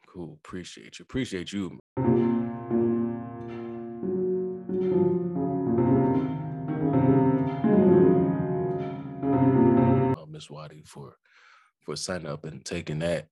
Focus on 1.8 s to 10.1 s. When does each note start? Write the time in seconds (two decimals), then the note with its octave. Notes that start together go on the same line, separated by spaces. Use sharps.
1.97 C3
2.04 A#2
2.70 A#2
4.03 F#3
4.69 F#3
4.91 F3
5.35 C#3
5.66 A#2
5.78 C3
5.89 C#3
6.01 D#3
6.68 D#3
6.80 C#3
6.93 C3
7.06 C#3
7.64 G#3
7.73 F#3
7.82 F3
7.91 D#3
8.00 C#3
9.23 C#3
9.33 C3
9.55 A#2
9.77 C3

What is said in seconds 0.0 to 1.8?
cool. Appreciate you. Appreciate you,